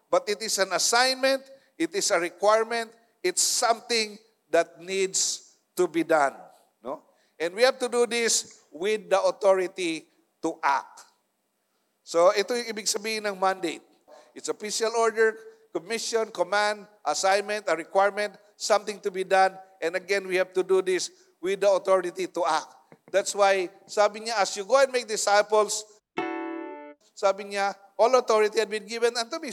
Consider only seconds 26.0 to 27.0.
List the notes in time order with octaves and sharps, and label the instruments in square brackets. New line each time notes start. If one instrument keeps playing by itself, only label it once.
[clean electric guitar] D4 A4 [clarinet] E4 [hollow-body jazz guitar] F#4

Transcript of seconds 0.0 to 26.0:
But it is an assignment. It is a requirement. It's something that needs to be done. No? And we have to do this with the authority to act. So ito yung ibig sabihin ng mandate. It's official order, commission, command, assignment, a requirement, something to be done. And again, we have to do this with the authority to act. That's why, sabi niya, as you go and make disciples,